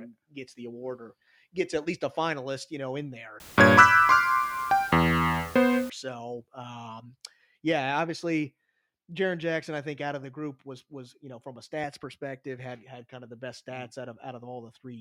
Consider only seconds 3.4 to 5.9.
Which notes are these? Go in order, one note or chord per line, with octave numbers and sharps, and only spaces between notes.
G2 A#2 C#5 G#6
B5 D6 E6 F#6 G6 B6
C6 D6 F6
G5
E2
B3 C5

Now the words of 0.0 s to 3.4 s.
who gets the award or gets at least a finalist you know in there.